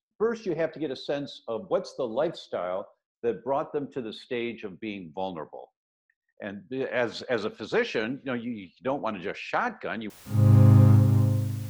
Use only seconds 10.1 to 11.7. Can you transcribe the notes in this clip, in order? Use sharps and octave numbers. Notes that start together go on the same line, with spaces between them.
G#2 C3